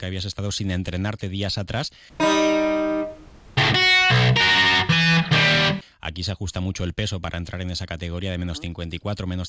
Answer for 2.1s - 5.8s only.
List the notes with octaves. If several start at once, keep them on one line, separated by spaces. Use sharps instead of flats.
G3 D#4
C#2 A2
F#4
B1
F#4 A#4
E3 G#5
D#2 G3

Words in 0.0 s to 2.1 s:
que habías estado sin entrenarte días atrás.